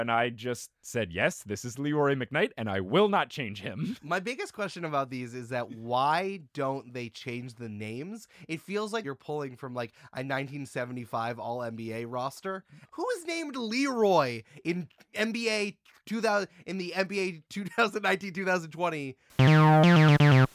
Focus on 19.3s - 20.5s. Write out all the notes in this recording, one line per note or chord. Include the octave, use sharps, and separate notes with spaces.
C3
D#3
F3
D#3
D3
D3
C3